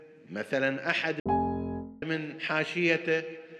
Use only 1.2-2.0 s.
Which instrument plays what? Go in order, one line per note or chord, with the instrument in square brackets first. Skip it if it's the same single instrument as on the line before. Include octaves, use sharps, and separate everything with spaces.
[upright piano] F1 G#5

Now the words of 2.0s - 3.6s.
من حاشيته.